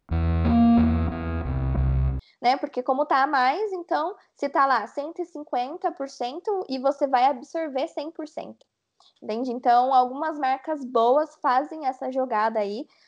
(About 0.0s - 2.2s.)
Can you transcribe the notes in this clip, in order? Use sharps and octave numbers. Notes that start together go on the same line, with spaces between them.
E2
A#3
E2
E2
C2
C2